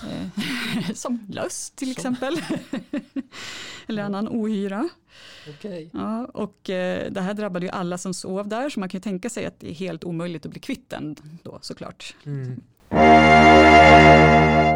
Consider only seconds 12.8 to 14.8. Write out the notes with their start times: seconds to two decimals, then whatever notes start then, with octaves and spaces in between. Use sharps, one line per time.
12.94 D#2 F5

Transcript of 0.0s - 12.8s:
Eh, Som löss till Som- exempel. Eller annan ohyra. Okej. Ja, och eh, det här drabbade ju alla som sov där så man kan ju tänka sig att det är helt omöjligt att bli kvitt den då såklart. Mm.